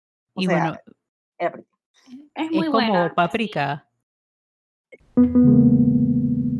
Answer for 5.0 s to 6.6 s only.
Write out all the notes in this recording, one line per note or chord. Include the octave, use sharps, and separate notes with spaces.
E2 B3
B3
C#3 E3 G#3
A#3